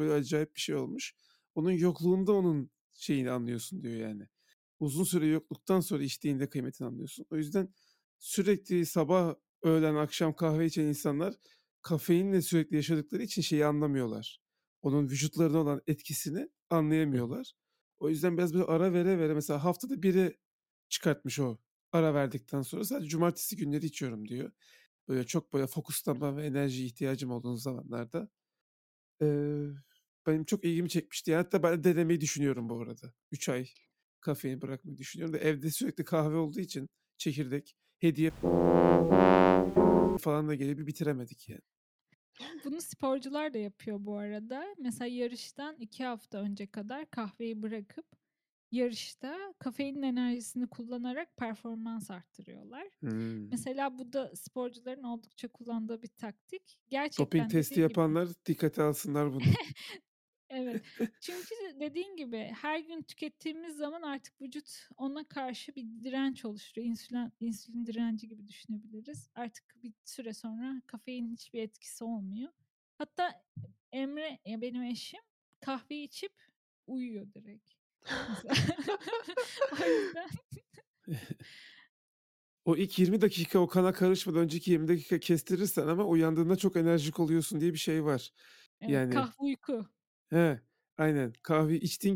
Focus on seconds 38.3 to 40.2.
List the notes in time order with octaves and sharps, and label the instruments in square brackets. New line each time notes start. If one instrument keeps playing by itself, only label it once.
[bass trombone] F2 [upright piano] E3
[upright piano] E3
E3
[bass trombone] F#2 [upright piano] F3 G3
[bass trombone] F2 [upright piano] F#3 G#3